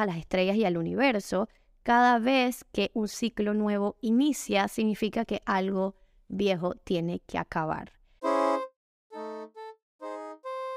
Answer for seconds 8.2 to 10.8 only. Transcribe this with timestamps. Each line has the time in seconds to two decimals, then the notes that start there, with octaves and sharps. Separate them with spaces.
8.23 C#4 E4 G#4 C5
9.12 A3 D#4 A4
9.56 A4
10.01 D#4 G#4 C5
10.45 C5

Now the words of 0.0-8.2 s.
las estrellas y al universo, cada vez que un ciclo nuevo inicia, significa que algo viejo tiene que acabar.